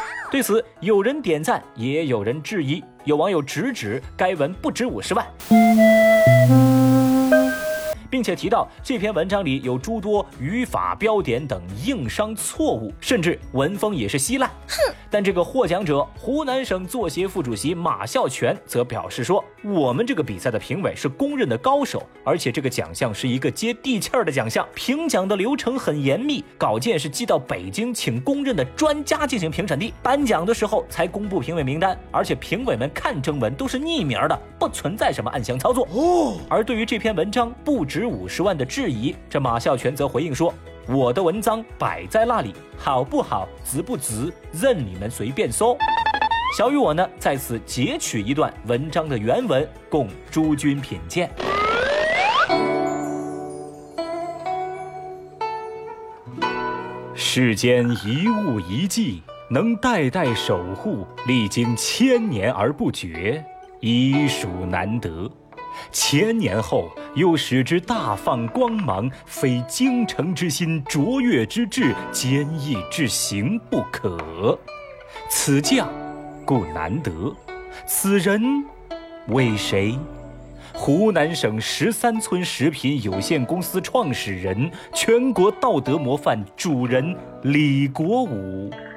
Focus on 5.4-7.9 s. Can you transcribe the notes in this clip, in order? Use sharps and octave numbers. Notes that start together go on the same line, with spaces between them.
A3 F5
E5
B2
C4
D#5 G6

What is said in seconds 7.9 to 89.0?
并且提到这篇文章里有诸多语法、标点等硬伤错误，甚至文风也是稀烂。哼！但这个获奖者湖南省作协副主席马孝全则表示说：“我们这个比赛的评委是公认的高手，而且这个奖项是一个接地气儿的奖项，评奖的流程很严密，稿件是寄到北京，请公认的专家进行评审的，颁奖的时候才公布评委名单，而且评委们看征文都是匿名的，不存在什么暗。”箱操作哦，而对于这篇文章不值值五十万的质疑，这马孝全则回应说：“我的文章摆在那里，好不好，值不值，任你们随便说。”小雨我呢，在此截取一段文章的原文，供诸君品鉴。世间一物一迹，能代代守护，历经千年而不绝。已属难得，千年后又使之大放光芒，非精诚之心、卓越之志、坚毅之行不可。此将故难得，此人为谁？湖南省十三村食品有限公司创始人、全国道德模范主人李国武